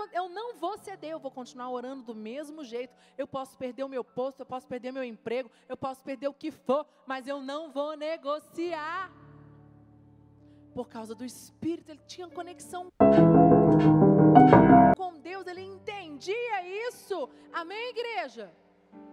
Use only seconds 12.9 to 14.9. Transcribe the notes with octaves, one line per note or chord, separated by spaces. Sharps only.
C#2 E5
E3
C#2 F5
C#2
D#3
D#3
G3
D#3
C3 F#5
C2
C3 F5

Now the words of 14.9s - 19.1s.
com Deus, ele entendia isso. Amém, igreja?